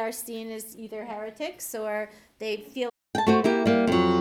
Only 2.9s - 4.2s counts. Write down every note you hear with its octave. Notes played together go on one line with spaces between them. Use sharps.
G5 A5
A3 F#4 C5
A#3 E4 G4
G3 A#3
F2 F#3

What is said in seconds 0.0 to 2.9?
are seen as either heretics or they feel